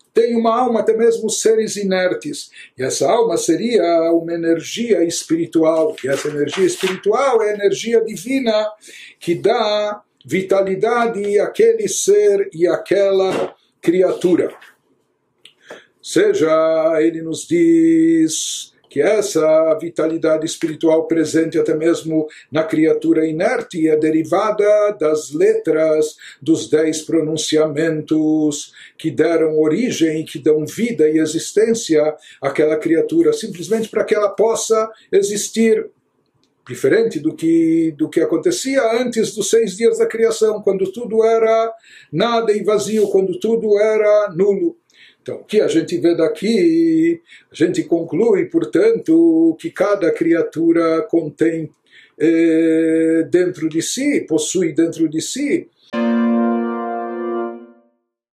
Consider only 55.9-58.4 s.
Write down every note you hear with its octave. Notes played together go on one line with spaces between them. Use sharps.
A#3 B3 F4 C5 D5